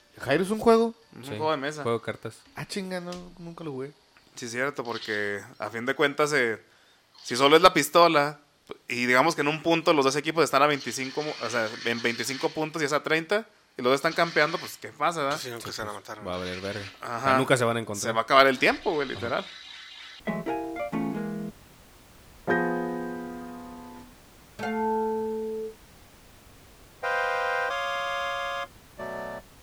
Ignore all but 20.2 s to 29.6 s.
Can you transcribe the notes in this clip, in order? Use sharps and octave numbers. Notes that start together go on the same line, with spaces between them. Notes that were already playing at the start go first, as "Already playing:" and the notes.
E3 F#3 G#3 A3 E5
E4 G4 A#4 F5 F#5 G#5
D5 F5
E2 A2 A3 C#4 F4
E3 G#3 A#3
F3 B3 G#4 G6 A#6
A3 F5
B4 C5 D#5 F5 G5
C#5 F5 C6 D6 D#6
B2 F#3 A3 D5